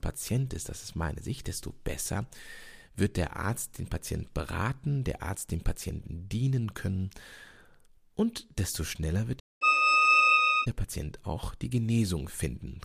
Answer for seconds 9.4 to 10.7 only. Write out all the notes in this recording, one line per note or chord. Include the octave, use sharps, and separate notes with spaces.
D#6 E7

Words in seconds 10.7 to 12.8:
der Patient auch die Genesung finden